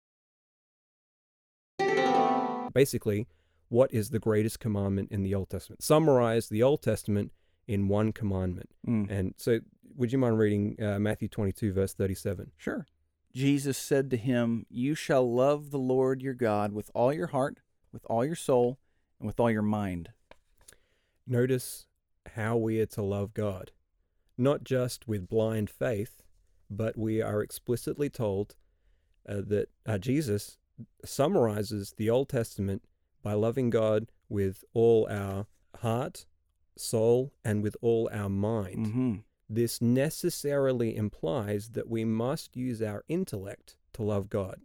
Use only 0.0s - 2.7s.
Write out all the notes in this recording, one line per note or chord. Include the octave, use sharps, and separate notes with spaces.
G4
A4
C4
B3
A3